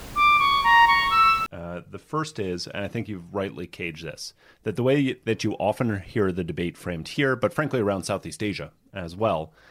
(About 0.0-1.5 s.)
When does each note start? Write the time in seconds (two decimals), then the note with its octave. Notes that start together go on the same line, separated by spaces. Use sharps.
0.16 D6
0.40 C#6
0.64 A#5
0.87 C#6
1.11 E6